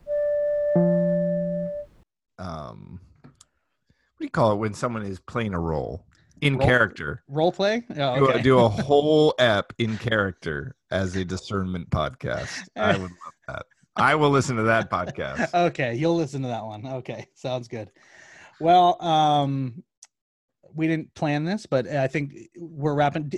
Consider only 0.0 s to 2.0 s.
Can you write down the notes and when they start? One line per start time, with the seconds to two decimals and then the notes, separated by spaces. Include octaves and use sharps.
0.08 D5
0.76 F3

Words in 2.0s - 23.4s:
Um do you call it when someone is playing a role in Role- character? role play. Oh, Do, okay. a, do a whole ep in character as a discernment podcast. I would love that. I will listen to that podcast. okay, you'll listen to that one. Okay, sounds good. Well, um, we didn't plan this, but I think we're wrapping.